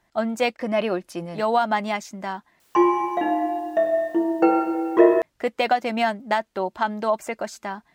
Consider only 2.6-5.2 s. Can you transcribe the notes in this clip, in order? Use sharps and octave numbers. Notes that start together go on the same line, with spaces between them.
F4 G#5 C6
D#4 F5
E5
E4
E4 B4 G5
F4 F#4 A#4 D#5 E5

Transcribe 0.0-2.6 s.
언제 그날이 올지는 여호와만이 아신다.